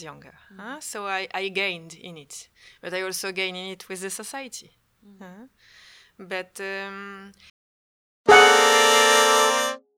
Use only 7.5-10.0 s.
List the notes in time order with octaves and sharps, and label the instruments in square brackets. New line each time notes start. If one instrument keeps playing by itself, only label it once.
[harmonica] A#3 C4 D5 [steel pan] G#4 F#5 [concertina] A4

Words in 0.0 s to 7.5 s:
younger. Mm. Huh? So I, I, gained in it, but I also gained in it with the society. Mm. Huh? But um,